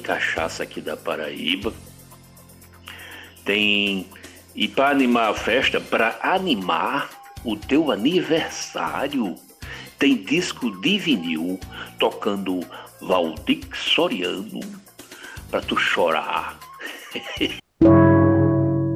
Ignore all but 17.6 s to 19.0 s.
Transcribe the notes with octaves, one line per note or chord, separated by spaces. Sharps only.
G2 C#3 F#3 E4 C#5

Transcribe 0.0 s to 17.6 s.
cachaça aqui da Paraíba. Tem. E para animar a festa, para animar o teu aniversário, tem disco de vinil tocando Valdir Soriano pra tu chorar.